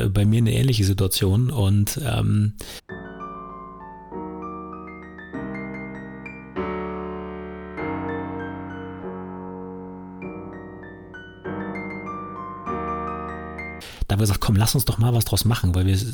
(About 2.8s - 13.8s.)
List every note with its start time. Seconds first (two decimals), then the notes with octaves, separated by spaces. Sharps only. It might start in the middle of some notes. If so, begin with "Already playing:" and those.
2.89 A1 A2 F#3 A6
3.05 F#6
3.20 D6
3.35 C6
3.50 C6
3.80 A5
4.12 D#2 D#3 F#3 A#5
4.42 D6
4.73 D#6
4.87 C7
5.03 A#6
5.18 A6
5.33 C2 C3 D#3 A#6
5.54 C7
5.74 C7
5.95 A#6
6.26 D7
6.56 D2 D3 F#3
7.77 F#1 F#2 D#3 C7
8.09 A6
8.39 G6
8.70 F#6
9.00 F#1 F#2 F#3
10.22 A1 G2 D#3 F#3 D7
10.53 A#6
10.83 A6
11.14 F#6
11.45 G1 G2 D#3 F#3 G6
11.60 A6
11.75 C7
11.90 C7
12.06 D6
12.36 C6
12.66 D#2 D#3 F#3 D6
12.88 D6
13.07 D#6
13.28 A#6
13.58 C7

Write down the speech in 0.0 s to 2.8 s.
Äh, bei mir eine ähnliche Situation. Und ähm,